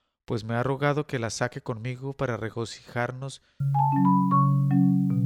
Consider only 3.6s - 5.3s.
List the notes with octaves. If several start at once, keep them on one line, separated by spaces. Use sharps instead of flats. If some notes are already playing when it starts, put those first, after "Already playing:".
Already playing: C#3
G#5
A5
F#3 C#4
B5
C#3 C#6
F#3 C#4
B2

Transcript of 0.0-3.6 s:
pues me ha rogado que la saque conmigo para regocijarnos